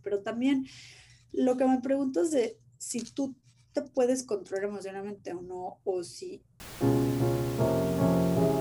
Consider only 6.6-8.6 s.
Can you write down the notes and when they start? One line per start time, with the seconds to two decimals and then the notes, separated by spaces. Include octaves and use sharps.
6.81 C#2 B2 G#3 C#4 F4
7.20 C#2 B2 G#3 C#4 F4
7.58 F2 C3 F3 A#3 C#4
7.98 F2 C3 F3 A#3 C#4
8.36 C3 E3 G#3 C#4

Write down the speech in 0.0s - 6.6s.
Pero también lo que me pregunto es de si tú te puedes controlar emocionalmente o no, o si